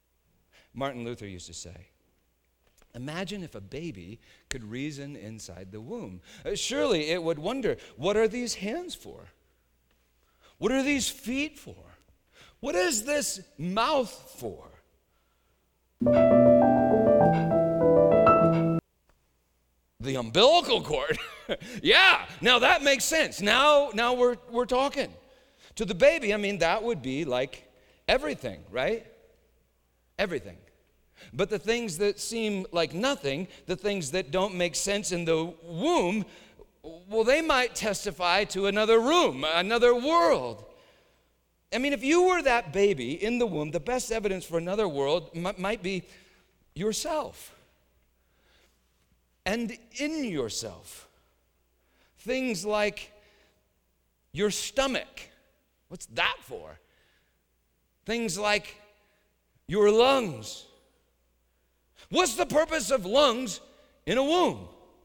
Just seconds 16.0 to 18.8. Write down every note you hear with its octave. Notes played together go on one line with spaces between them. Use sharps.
B2
D5
E5
B2 D5
D5
D4 G5
G5
A3 G5
D5
E3 G5
E3 E5
D4 B4
D5
A3 E5
E6
E3